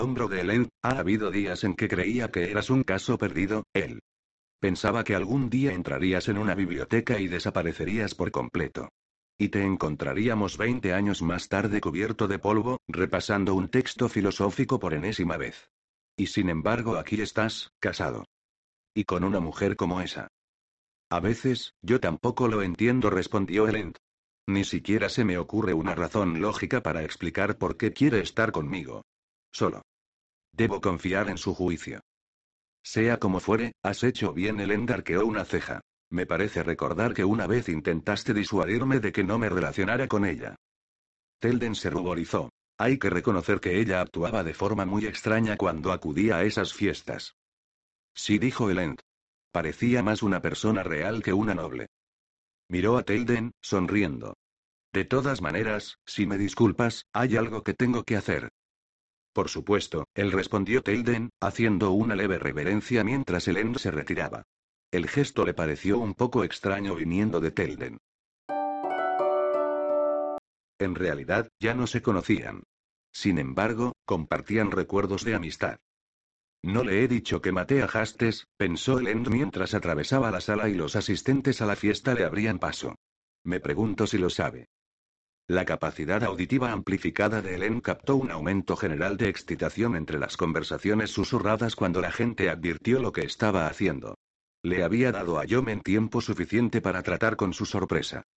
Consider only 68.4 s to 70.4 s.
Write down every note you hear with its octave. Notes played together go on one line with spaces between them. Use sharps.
D4 G5
F#3 E5
F#5
E5
F#3 D5
D4 E5
D4